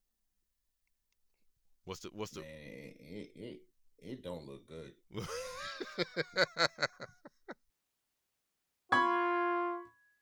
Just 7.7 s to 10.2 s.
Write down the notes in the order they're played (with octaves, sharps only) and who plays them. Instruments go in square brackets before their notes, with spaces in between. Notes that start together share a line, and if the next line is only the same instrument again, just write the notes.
[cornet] F4 [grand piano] B5 C#6 G#6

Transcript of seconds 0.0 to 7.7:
What's the what's Man, it, it it don't look good. the